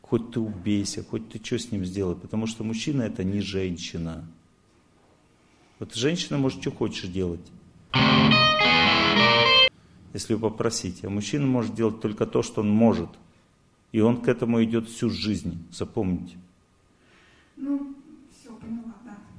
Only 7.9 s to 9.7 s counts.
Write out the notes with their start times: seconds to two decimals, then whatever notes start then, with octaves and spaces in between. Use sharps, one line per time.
7.95 D2 C3
8.32 D#5
8.61 B3 G#4
8.85 G#3 E4
9.16 A#4 D5
9.46 C5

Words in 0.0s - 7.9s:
Хоть ты убейся, хоть ты что с ним сделай, потому что мужчина это не женщина. Вот женщина может что хочешь делать,